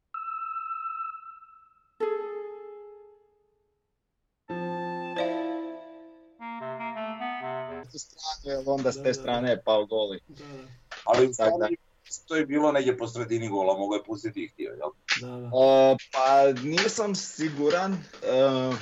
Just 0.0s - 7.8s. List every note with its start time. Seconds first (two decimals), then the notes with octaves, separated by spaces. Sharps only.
0.14 E6
2.00 G#4 A4
4.50 F3 C4 A5
5.16 E4 C5 D5 F5
6.40 A#3
6.61 C3
6.79 A#3
6.95 A3
7.20 B3
7.42 C3
7.68 E2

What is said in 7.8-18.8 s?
Tu stranu, jer onda s te da. strane je pao goli. Da, da. Ali Tako da. to je bilo negdje po sredini gola, mogo je pustiti i htio, jel? Da, da. O, pa nisam siguran, e,